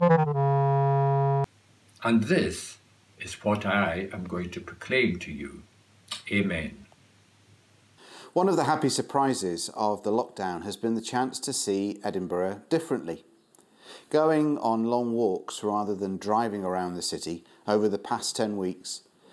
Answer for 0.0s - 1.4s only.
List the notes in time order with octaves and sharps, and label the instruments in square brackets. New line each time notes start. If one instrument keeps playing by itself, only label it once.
[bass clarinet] F3
E3
D#3
D3
C#3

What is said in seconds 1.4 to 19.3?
And this is what I am going to proclaim to you. Amen. One of the happy surprises of the lockdown has been the chance to see Edinburgh differently. Going on long walks rather than driving around the city over the past 10 weeks,